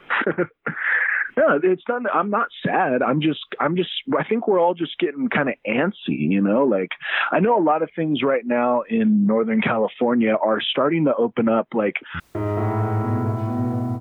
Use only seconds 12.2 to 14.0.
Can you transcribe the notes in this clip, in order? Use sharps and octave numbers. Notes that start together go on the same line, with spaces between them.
G#2
A2
A2
B2
A2
B2
B2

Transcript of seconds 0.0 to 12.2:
Yeah, it's not. I'm not sad. I'm just, I'm just, I think we're all just getting kind of antsy, you know? Like, I know a lot of things right now in Northern California are starting to open up. Like,